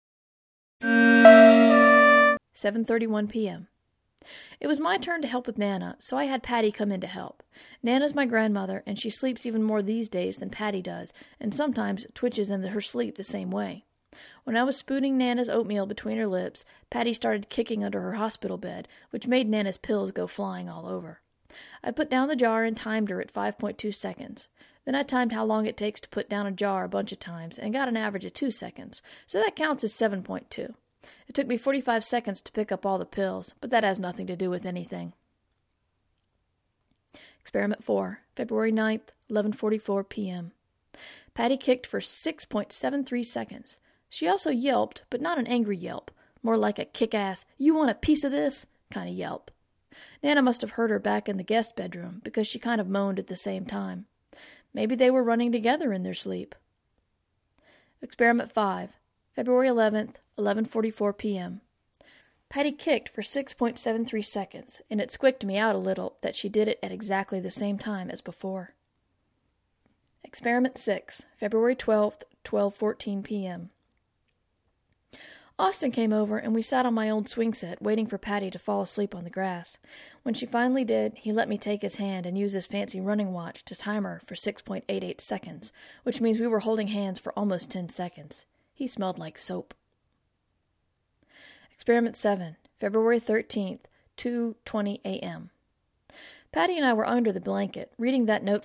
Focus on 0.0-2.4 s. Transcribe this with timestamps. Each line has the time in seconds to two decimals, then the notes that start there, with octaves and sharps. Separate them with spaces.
0.85 A#3 C#4 G6
1.25 E5
1.71 D5